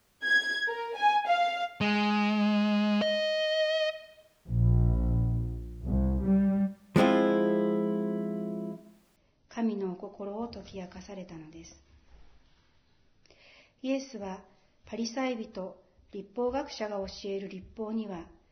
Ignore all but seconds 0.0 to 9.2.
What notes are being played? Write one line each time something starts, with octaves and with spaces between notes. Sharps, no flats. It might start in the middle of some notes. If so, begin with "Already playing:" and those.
G#6
A#4
G#5
F5
G#3
D#5
A#1
C2
G3
F3 G#3 C4 E4 F4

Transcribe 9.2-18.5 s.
神の心を解き明かされたのです。イエスはパリサイ人、立法学者が教える立法には